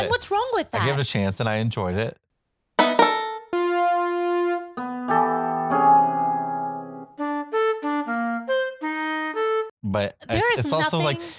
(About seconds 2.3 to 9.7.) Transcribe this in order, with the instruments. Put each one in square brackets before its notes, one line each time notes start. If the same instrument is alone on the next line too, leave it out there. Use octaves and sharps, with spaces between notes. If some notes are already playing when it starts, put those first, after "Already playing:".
[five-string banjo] B3 D#4 E5
A4 A#4
[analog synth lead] F4
[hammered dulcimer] B3
E3 G4 A4
C3 C#4 G#4
[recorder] D4
A4
D4
A#3
C5
D#4
A4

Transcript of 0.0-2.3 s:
and what's wrong with that? I gave it a chance and I enjoyed it.